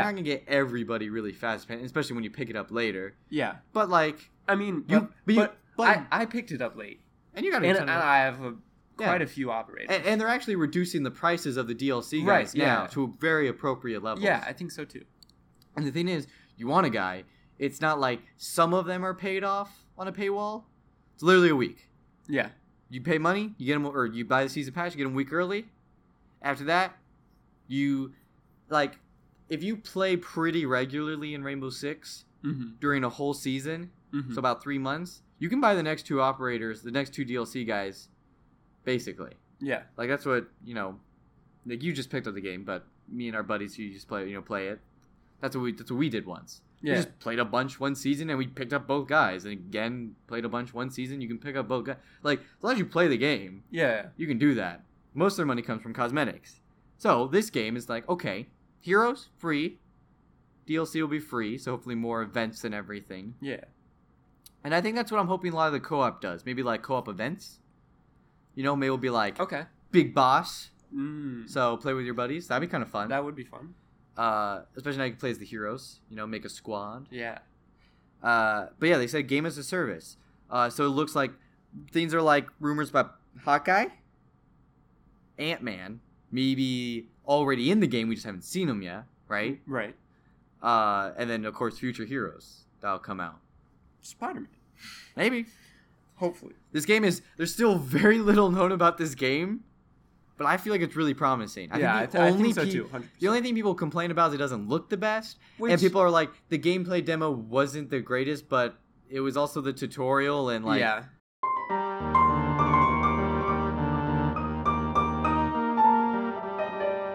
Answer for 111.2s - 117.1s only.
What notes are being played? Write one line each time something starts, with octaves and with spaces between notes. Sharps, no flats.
C6
B5
G3 A#5
D#2
C6
D3
D#2 D6
C#6
C6
C#6
D#2
D6
G3
C#6
D#2 D6
D3
D6
D#2
D#2 D#6
D#2 D6
D#2 D6
D#4 D#6
A#3
A5
A#3 A#5
G3 A#5
E5
G3
D#5
G3
D5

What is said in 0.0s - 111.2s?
not gonna get everybody really fast, especially when you pick it up later. Yeah. But like, I mean, You- but, but but but- I, I picked it up late, and you got and, to and I have a, Yeah. quite a few operators. and, and they're actually reducing the prices of the DLC Right, guys now yeah. to very appropriate levels. yeah, I think so too. And the thing is, you want a guy. It's not like some of them are paid off on a paywall. It's literally a week. Yeah. You pay money, you get them, or you buy the season pass, you get them a week early. After that, you like if you play pretty regularly in Rainbow Six Mm-hmm. during a whole season, mm-hmm. so about three months, you can buy the next two operators, the next two DLC guys, basically. yeah. Like that's what you know. Like you just picked up the game, but me and our buddies who just play, you know, play it. That's what we. That's what we did once. We Yeah. just played a bunch one season, and we picked up both guys. And again, played a bunch one season. You can pick up both guys. Like as long as you play the game, Yeah. you can do that. Most of their money comes from cosmetics. So this game is like okay, heroes free, DLC will be free. So hopefully more events and everything. Yeah. And I think that's what I'm hoping a lot of the co-op does. Maybe like co-op events. You know, maybe it'll be like Okay. big boss. Mm. So play with your buddies. That'd be kind of fun. That would be fun. uh, especially now you can play as the heroes. You know, make a squad. Yeah. Uh, but yeah, they said game as a service. Uh, so it looks like things are like rumors about Hawkeye, Ant Man, maybe already in the game. We just haven't seen them yet, right? Right. Uh, and then of course future heroes that'll come out. Spider Man. Maybe Hopefully. this game is. There's still very little known about this game, but I feel like it's really promising. I yeah, I, think the th- I only think so too. 100%. The only thing people complain about is it doesn't look the best, and people are like, the gameplay demo wasn't the greatest, but it was also the tutorial, and like, yeah.